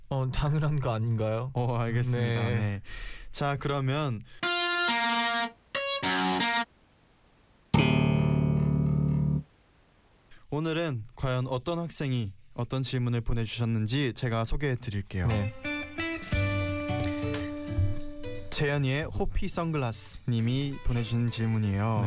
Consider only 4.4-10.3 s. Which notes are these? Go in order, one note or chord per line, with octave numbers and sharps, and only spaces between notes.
F4
A#3
C#5
F#2
A#3
D1 C3